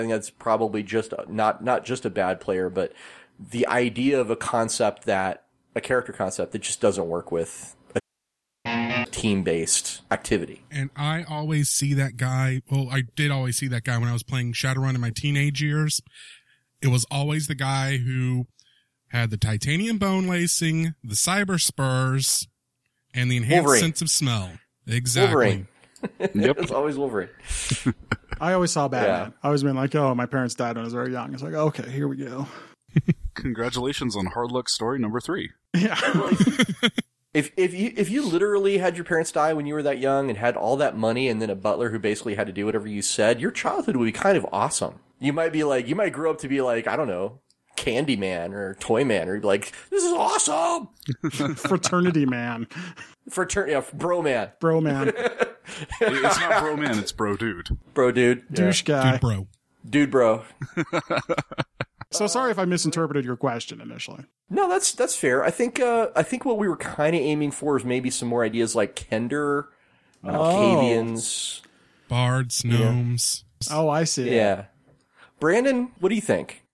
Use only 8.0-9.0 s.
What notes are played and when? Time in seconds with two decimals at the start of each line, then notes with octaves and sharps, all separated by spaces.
8.66 A#2
8.90 B2